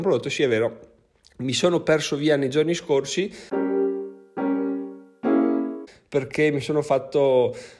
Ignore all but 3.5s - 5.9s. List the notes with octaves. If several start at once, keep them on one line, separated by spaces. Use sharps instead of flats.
G3 C#4 G4 A#4
G3 C#4 G4 A#4
A#3 C#4 E4 G#4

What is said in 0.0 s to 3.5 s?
un prodotto, sì è vero. Mi sono perso via nei giorni scorsi